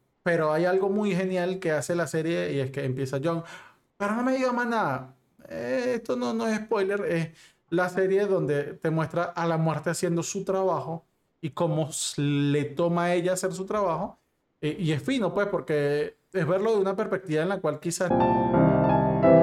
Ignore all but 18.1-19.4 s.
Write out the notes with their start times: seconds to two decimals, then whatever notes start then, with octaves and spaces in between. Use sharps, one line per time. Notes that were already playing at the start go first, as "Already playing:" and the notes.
Already playing: C2 A#2 F3 G5 G#5
18.20 A5
18.54 C2 C3 D#3
18.84 A5
18.89 G#5
19.23 C3 E3 E5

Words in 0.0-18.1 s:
pero hay algo muy genial que hace la serie y es que empieza John, pero no me diga más nada. Eh, esto no, no es spoiler, es la serie donde te muestra a la muerte haciendo su trabajo y cómo le toma a ella hacer su trabajo. Eh, y es fino, pues, porque es verlo de una perspectiva en la cual quizás